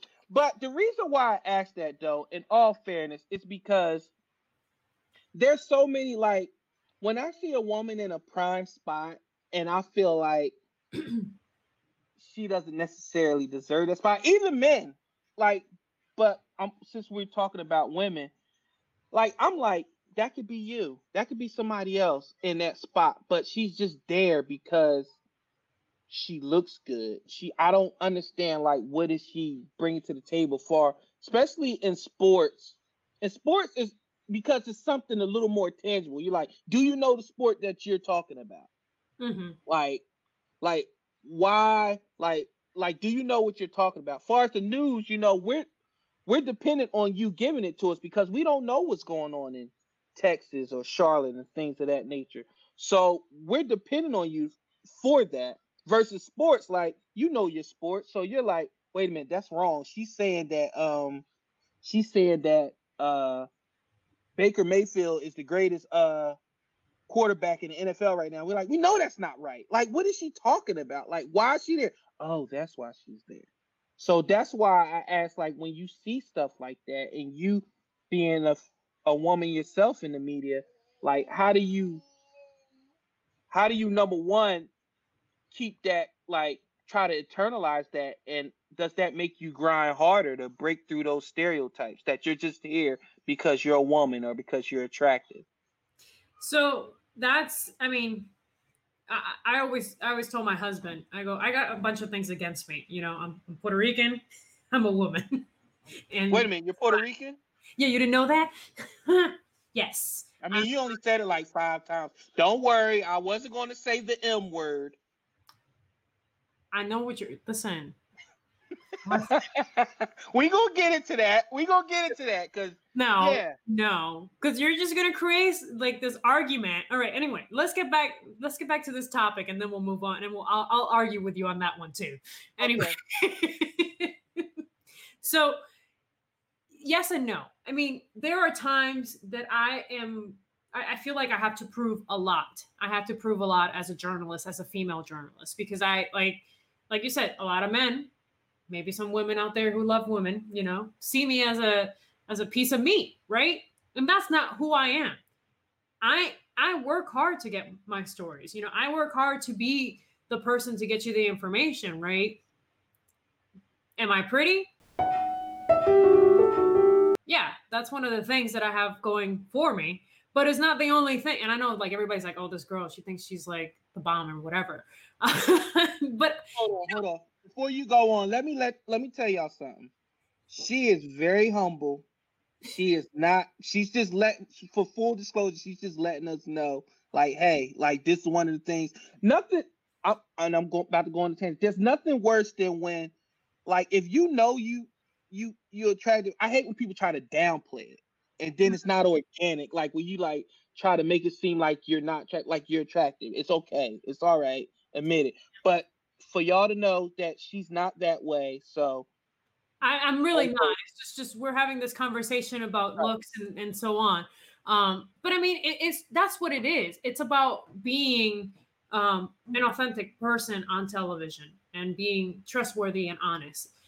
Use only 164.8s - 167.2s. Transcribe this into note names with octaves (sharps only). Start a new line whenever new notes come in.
F#5
E5
G4
F#4
G4
F#4
A4
F#4
G4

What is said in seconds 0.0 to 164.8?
but the reason why I asked that though, in all fairness, is because there's so many like when I see a woman in a prime spot and I feel like she doesn't necessarily deserve that spot, even men, like, but um, since we're talking about women, like I'm like that could be you, that could be somebody else in that spot, but she's just there because she looks good. She I don't understand like what is she bringing to the table for, especially in sports. And sports is because it's something a little more tangible. You're like, do you know the sport that you're talking about? hmm Like, like why? Like, like do you know what you're talking about? far as the news, you know, we're we're dependent on you giving it to us because we don't know what's going on in Texas or Charlotte and things of that nature. So we're dependent on you for that versus sports, like you know your sports. So you're like, wait a minute, that's wrong. She's saying that um she's saying that uh Baker Mayfield is the greatest uh quarterback in the NFL right now. We're like, we know that's not right. Like, what is she talking about? Like, why is she there? Oh, that's why she's there. So that's why I ask, like, when you see stuff like that, and you being a a woman yourself in the media, like, how do you, how do you number one keep that like try to internalize that, and does that make you grind harder to break through those stereotypes that you're just here because you're a woman or because you're attractive? So that's, I mean, I, I always, I always told my husband, I go, I got a bunch of things against me. You know, I'm, I'm Puerto Rican, I'm a woman. and wait a minute, you're Puerto Rican? Yeah, you didn't know that? yes. I mean, you only said it like five times. Don't worry, I wasn't going to say the M word. I know what you're. Listen, we gonna get into that. We gonna get into that because no, yeah. no, because you're just gonna create like this argument. All right. Anyway, let's get back. Let's get back to this topic, and then we'll move on, and we'll. I'll, I'll argue with you on that one too. Anyway, okay. so yes and no. I mean, there are times that I am. I, I feel like I have to prove a lot. I have to prove a lot as a journalist, as a female journalist, because I like, like you said, a lot of men maybe some women out there who love women, you know, see me as a as a piece of meat, right? And that's not who I am. I I work hard to get my stories. You know, I work hard to be the person to get you the information, right? Am I pretty?